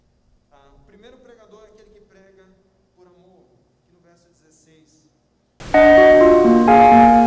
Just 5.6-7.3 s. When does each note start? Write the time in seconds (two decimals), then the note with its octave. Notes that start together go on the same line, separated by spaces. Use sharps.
5.74 D4 D#5 F#5
5.97 F#4
6.21 F4
6.45 A#3
6.68 G#4 F5 G#5
6.91 A#3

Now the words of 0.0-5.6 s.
Ah, o primeiro pregador é aquele que prega por amor, aqui no verso 16.